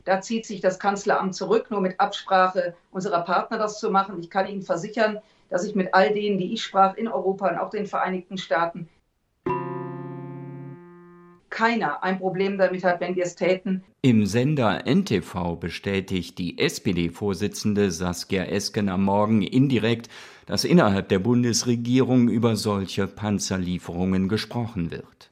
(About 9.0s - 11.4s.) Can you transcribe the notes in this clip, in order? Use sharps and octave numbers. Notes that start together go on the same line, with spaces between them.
C#3 F3 C4 F#4 B5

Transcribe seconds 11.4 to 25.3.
keiner ein Problem damit hat, wenn wir es täten. Im Sender NTV bestätigt die SPD-Vorsitzende Saskia Esken am Morgen indirekt, dass innerhalb der Bundesregierung über solche Panzerlieferungen gesprochen wird.